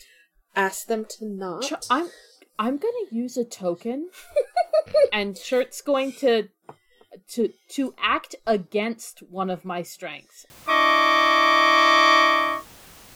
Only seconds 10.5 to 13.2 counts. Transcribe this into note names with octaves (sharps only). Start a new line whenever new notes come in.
D4 E4 D#5 C#6 D6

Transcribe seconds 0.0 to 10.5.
ask them to not. Ch- I'm I'm gonna use a token, and Chert's going to to to act against one of my strengths.